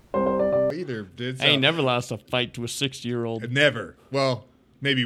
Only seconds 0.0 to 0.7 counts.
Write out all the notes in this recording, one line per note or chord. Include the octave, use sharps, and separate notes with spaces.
C2 C3 G3 C5
C5
D5
C3 G3 D5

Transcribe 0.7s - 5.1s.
either, dude. I ain't never lost a fight to a sixty year old. Never. Well, maybe